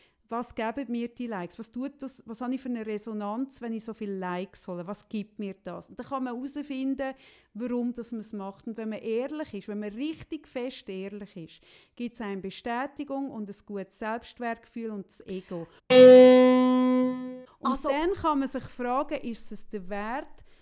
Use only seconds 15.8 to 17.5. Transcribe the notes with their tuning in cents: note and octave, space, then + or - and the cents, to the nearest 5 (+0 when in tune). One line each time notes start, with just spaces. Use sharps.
B3 +45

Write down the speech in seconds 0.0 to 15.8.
was geben mir die Likes? Was, tut das, was habe ich für eine Resonanz, wenn ich so viele Likes hole? Was gibt mir das? Und dann kann man herausfinden, warum das man es macht. Und wenn man ehrlich ist, wenn man richtig fest ehrlich ist, gibt es eine Bestätigung und ein gutes Selbstwertgefühl und das Ego.